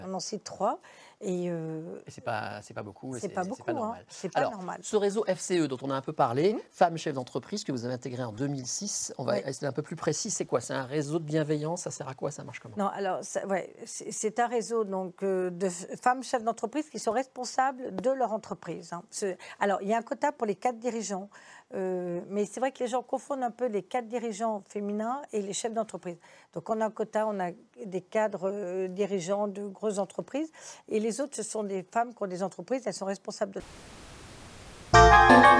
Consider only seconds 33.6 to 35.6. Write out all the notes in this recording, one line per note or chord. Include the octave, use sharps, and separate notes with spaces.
A#1 F4 A4 D6 G6 A#6
G5 G#5 C6 D#6 G#6
B3 C4 F4 D5 G#5 A5
D5 G#5 C#6 G6 A#6